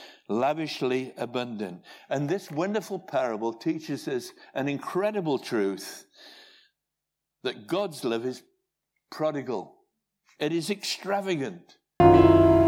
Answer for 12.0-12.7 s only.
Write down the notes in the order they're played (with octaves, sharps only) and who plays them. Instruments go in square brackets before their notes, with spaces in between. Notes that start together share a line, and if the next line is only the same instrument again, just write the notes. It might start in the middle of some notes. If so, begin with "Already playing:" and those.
Already playing: [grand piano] F#2 D#3 F#3 F4 F5
E4 E5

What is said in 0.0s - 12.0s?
lavishly abundant. And this wonderful parable teaches us an incredible truth that God's love is prodigal. It is extravagant.